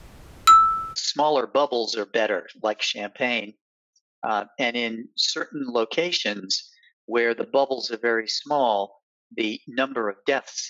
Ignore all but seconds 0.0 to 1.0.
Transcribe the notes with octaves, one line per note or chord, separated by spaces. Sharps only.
E6